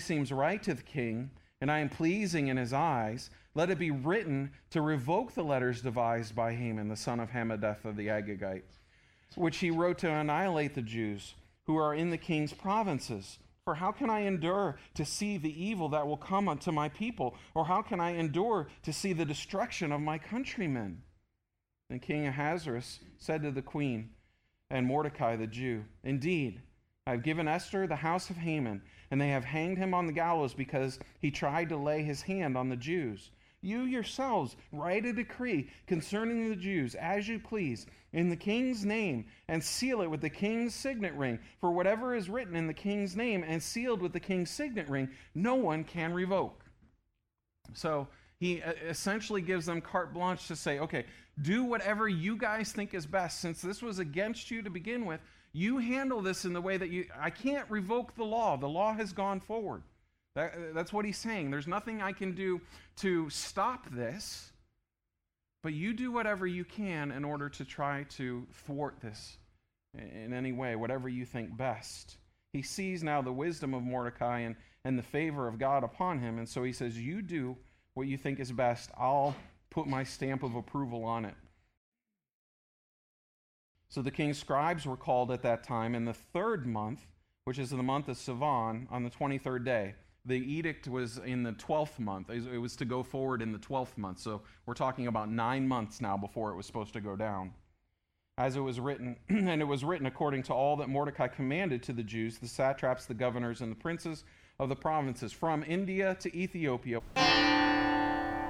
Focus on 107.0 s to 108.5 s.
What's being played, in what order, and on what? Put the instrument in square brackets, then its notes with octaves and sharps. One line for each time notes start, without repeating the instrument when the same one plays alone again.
[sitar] A2 D3 C4